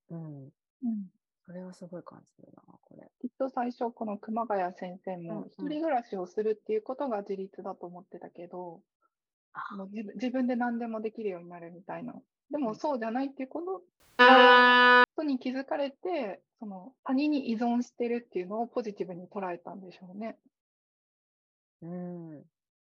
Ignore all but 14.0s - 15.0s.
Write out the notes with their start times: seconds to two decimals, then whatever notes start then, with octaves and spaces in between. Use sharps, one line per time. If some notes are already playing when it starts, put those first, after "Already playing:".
14.20 B3
14.28 C4
14.37 B3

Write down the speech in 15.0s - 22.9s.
に気づかれて、その他人に依存してるっていうのをポジティブに捉えたんでしょうね。うん。